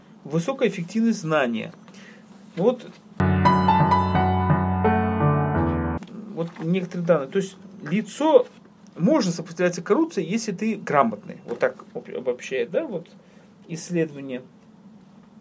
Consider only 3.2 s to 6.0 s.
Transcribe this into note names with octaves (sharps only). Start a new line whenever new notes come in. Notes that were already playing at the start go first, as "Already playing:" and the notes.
Already playing: F#2 D3
F#2 B5
A5
F#2
B5
F#2 F#5
F#2
A3 F#5
D3
E2